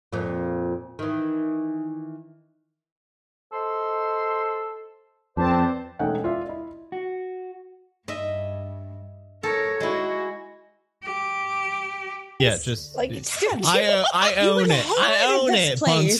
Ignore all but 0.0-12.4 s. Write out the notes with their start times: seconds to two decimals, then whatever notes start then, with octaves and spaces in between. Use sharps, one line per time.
0.13 F2 A#2
0.99 D#3 E3
3.52 A4 C5 D#5 C6
5.37 F2 C4 B4 C5 D5 A5
5.99 E1 A3 C#4 D#4 F#5 G5
6.24 F4 D5 E5
6.47 E4 D#5
6.92 F#4
8.08 G2 D#5 E5
9.43 A4 A#4 C#5
9.80 G#3 E4 F#4
11.03 G4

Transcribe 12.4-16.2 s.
yeah, just like I uh, I own it. I inherited own it, place.